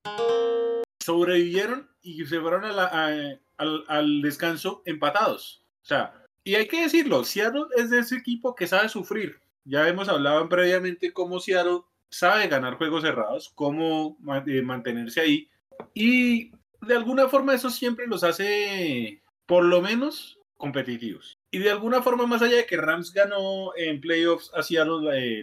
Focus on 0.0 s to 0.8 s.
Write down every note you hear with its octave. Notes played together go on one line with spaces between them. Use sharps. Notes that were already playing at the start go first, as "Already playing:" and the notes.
G#3
A#3
C4